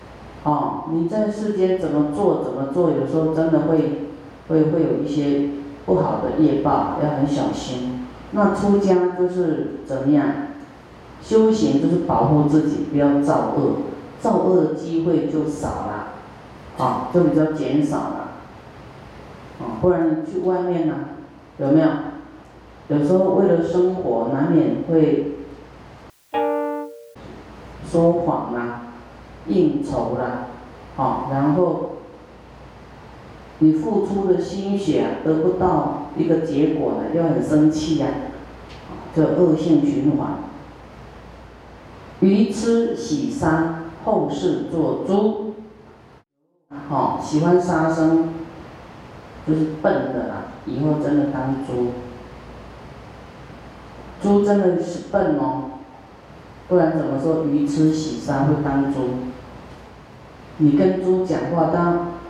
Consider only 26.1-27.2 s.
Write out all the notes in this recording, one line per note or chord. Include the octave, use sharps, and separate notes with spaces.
D4 A#4 D5 G#5